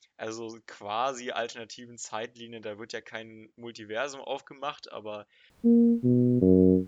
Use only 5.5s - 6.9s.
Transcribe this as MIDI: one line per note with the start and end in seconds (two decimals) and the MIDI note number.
5.65 5.93 58
6.04 6.37 47
6.41 6.78 42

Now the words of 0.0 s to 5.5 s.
also quasi alternativen Zeitlinien. Da wird ja kein Multiversum aufgemacht, aber